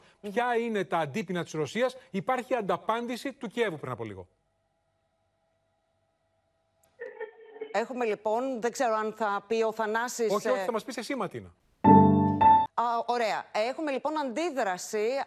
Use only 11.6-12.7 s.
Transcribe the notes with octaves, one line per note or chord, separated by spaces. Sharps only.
G2 D3 A3 A5
A5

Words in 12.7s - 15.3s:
Α, ωραία. Έχουμε λοιπόν αντίδραση